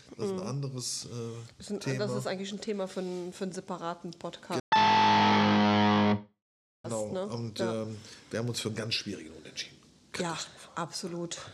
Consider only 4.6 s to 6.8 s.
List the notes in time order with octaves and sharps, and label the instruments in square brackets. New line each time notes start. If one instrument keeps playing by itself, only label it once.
[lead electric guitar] G#2 A5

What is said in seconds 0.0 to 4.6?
das ist ein mhm. anderes äh, ein, Thema. Das ist eigentlich ein Thema für einen, für einen separaten Podcast.